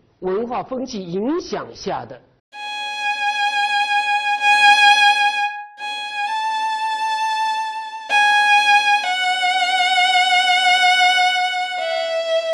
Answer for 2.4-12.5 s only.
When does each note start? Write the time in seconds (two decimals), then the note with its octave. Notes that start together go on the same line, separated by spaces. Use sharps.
2.56 G#5
4.41 G#5
5.79 G#5
6.26 A5
8.10 G#5
9.04 F#5
11.80 E5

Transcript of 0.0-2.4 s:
文化风气影响下的